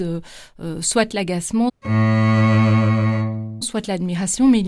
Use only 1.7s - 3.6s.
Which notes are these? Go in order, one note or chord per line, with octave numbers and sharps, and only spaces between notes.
A2 C#5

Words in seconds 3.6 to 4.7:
soit l'admiration, mais il